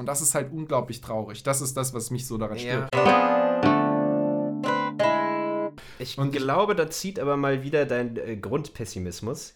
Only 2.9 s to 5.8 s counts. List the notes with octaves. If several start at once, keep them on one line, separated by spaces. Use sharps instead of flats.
C3 B3 D4
F3 B3 C4 D4 G#4
D3 A3
C4 D4 B4
G#3 E4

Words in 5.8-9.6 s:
Ja, ich und glaube, da zieht aber mal wieder dein äh, Grundpessimismus.